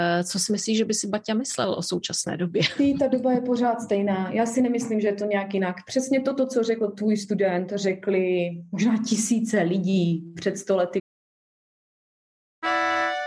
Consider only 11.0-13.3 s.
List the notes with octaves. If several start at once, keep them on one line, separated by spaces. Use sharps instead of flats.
E4 D5 F#5